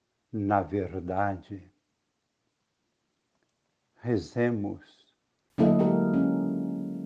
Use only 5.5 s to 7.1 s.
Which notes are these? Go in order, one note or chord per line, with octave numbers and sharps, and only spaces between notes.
D3 F#3 A#3 E4 A4 D#5
G#3 G4 A#4
C#4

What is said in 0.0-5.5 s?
na verdade. Rezemos,